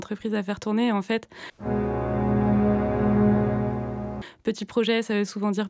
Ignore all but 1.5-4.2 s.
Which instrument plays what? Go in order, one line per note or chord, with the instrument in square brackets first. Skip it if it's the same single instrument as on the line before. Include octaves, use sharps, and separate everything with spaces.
[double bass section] C#2 G#2 B2 G#3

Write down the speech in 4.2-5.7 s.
petit projet, ça veut souvent dire